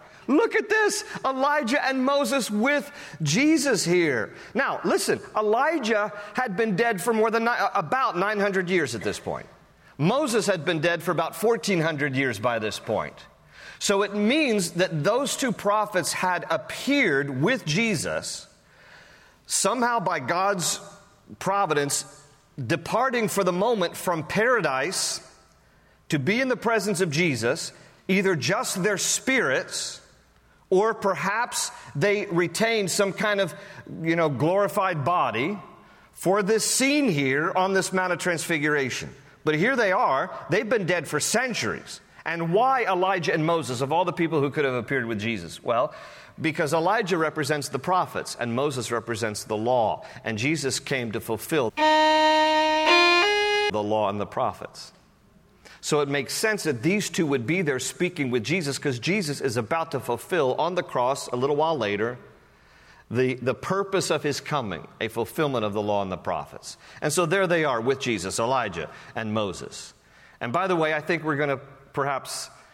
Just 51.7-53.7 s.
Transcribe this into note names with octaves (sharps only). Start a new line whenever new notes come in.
D#4
F4
G#4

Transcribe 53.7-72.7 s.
the law and the prophets. So it makes sense that these two would be there speaking with Jesus because Jesus is about to fulfill on the cross a little while later the, the purpose of his coming, a fulfillment of the law and the prophets. And so there they are with Jesus, Elijah, and Moses. And by the way, I think we're going to perhaps